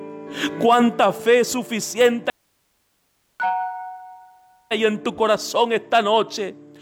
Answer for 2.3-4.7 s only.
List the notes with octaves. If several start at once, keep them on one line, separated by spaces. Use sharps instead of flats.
F#5 A#5 F#6